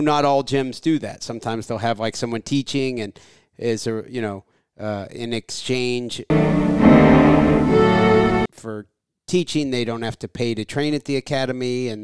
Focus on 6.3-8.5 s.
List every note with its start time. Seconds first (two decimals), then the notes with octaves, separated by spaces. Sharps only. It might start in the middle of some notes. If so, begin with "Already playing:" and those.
Already playing: D#3 F#3 A3 D4
6.79 D#2 D3 A3 C4
7.67 A2 F#3 A#3 F#4 A4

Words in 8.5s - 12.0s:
for teaching, they don't have to pay to train at the academy and